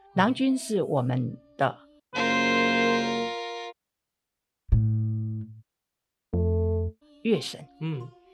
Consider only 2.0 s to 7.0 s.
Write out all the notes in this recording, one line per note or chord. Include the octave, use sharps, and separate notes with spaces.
F#2 C#3 A#3 F4 A#4 C5
A2
F2 A3